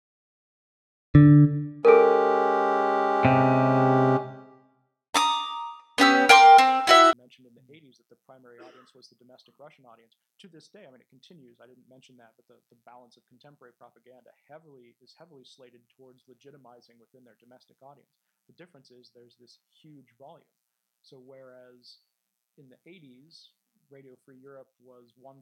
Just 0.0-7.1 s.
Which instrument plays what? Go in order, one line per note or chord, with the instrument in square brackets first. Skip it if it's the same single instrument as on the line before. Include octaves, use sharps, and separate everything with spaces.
[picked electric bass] D3
[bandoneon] G#3 C#4 G4 [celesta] A4 A#4
[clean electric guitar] C3
[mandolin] A#5 D6 D#6
B3 C#4 G4 E6
A#4 G5 C6 D6
C4
E4 F#4 E5